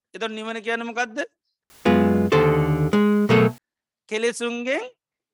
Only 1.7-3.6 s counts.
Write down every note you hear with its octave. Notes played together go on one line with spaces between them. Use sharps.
F#2 G#3 B3 F4
D#2 D3 A4 C5
G#3
B2 F#3 A3 A#3 G#4 A4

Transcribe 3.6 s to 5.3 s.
කෙලෙසුන්ගේ